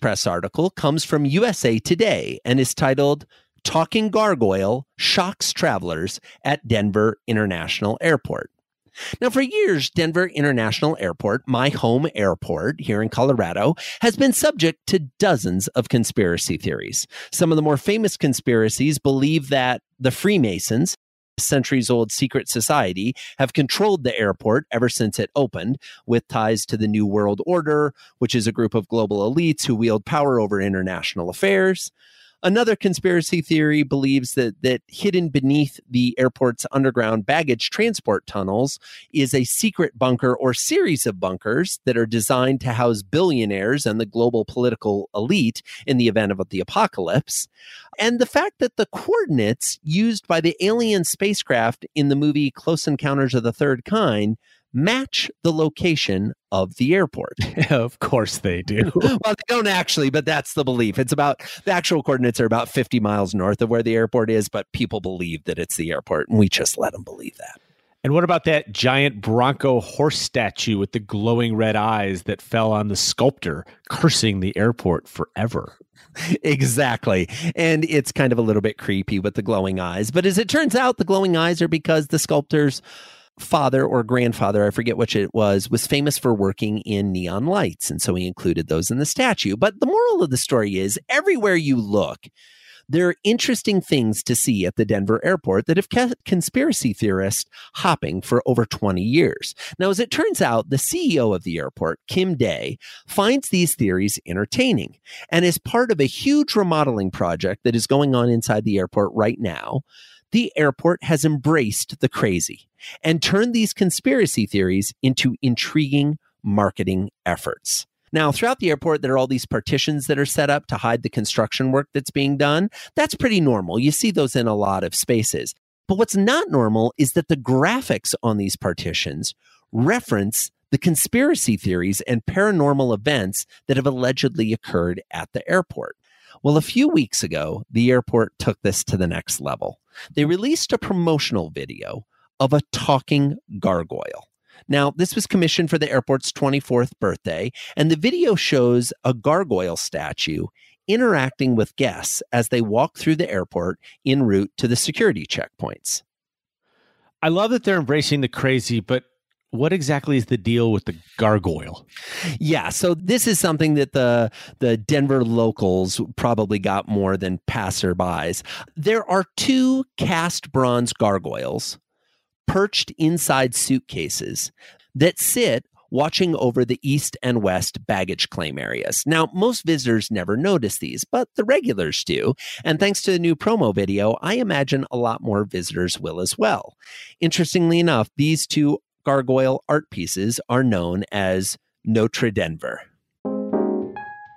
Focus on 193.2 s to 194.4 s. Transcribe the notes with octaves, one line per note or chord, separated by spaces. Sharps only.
G#3 C4
G#3 A#3 C#4 D#4 F#4 G4
G#5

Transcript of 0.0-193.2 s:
Press article comes from USA Today and is titled Talking Gargoyle Shocks Travelers at Denver International Airport. Now, for years, Denver International Airport, my home airport here in Colorado, has been subject to dozens of conspiracy theories. Some of the more famous conspiracies believe that the Freemasons, centuries old secret society have controlled the airport ever since it opened, with ties to the New World Order, which is a group of global elites who wield power over international affairs. Another conspiracy theory believes that that hidden beneath the airport's underground baggage transport tunnels is a secret bunker or series of bunkers that are designed to house billionaires and the global political elite in the event of the apocalypse. And the fact that the coordinates used by the alien spacecraft in the movie Close Encounters of the Third Kind match the location of the airport. of course they do. well, they don't actually, but that's the belief. It's about the actual coordinates are about 50 miles north of where the airport is, but people believe that it's the airport, and we just let them believe that. And what about that giant Bronco horse statue with the glowing red eyes that fell on the sculptor, cursing the airport forever? exactly. And it's kind of a little bit creepy with the glowing eyes. But as it turns out, the glowing eyes are because the sculptor's father or grandfather, I forget which it was, was famous for working in neon lights. And so he included those in the statue. But the moral of the story is everywhere you look, there are interesting things to see at the Denver airport that have kept conspiracy theorists hopping for over 20 years. Now, as it turns out, the CEO of the airport, Kim Day, finds these theories entertaining and is part of a huge remodeling project that is going on inside the airport right now the airport has embraced the crazy and turned these conspiracy theories into intriguing marketing efforts. Now, throughout the airport, there are all these partitions that are set up to hide the construction work that's being done. That's pretty normal. You see those in a lot of spaces. But what's not normal is that the graphics on these partitions reference the conspiracy theories and paranormal events that have allegedly occurred at the airport. Well, a few weeks ago, the airport took this to the next level. They released a promotional video of a talking gargoyle. Now, this was commissioned for the airport's 24th birthday, and the video shows a gargoyle statue interacting with guests as they walk through the airport en route to the security checkpoints. I love that they're embracing the crazy, but what exactly is the deal with the gargoyle? Yeah, so this is something that the the Denver locals probably got more than passerbys. There are two cast bronze gargoyles perched inside suitcases that sit watching over the east and west baggage claim areas. Now, most visitors never notice these, but the regulars do. And thanks to the new promo video, I imagine a lot more visitors will as well. Interestingly enough, these two gargoyle art pieces are known as Notre Denver.